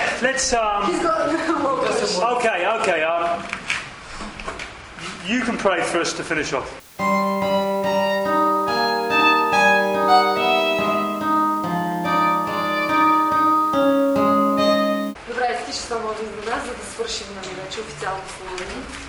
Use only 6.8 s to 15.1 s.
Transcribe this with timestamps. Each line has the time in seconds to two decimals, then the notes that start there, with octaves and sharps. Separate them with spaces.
6.99 G3 C6
7.41 G3 B5
7.84 G3 A#5
8.25 D#4
8.68 A#3 G#5
9.10 D#4 A5
9.52 G3 G#5
9.94 D#4
10.08 F#5
10.36 B3 E5
10.78 G#3
11.21 D#4
11.64 F3
12.05 D#4 D5
12.47 G#3 D5
12.89 D#4
13.31 D#4
13.73 C#4
14.16 G#3
14.58 G#3 D#5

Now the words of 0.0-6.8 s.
let's. Um, okay, okay. Um, you can pray for us to finish off.